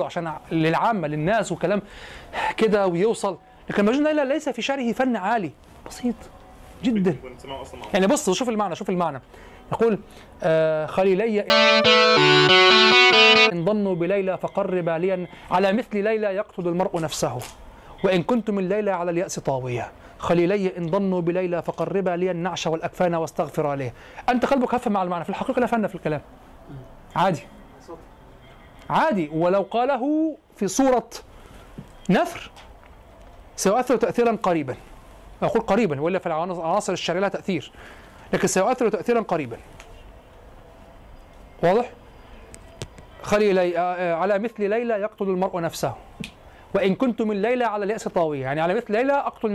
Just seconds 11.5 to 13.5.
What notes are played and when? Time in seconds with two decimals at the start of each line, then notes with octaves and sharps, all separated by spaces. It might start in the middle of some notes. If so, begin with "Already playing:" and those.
Already playing: A3 D5
11.85 A3 B4
12.17 D3 F#4
12.49 F#3 F#4
12.70 A3
12.92 B3
13.13 A3 B3
13.36 B3